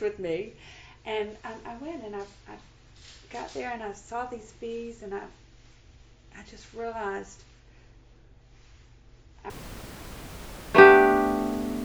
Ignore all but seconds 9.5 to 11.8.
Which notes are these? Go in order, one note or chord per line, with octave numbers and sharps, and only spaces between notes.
A3 B3 D4 G4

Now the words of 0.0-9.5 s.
with me. And I, I went and I, I got there and I saw these bees and I, I just realized, I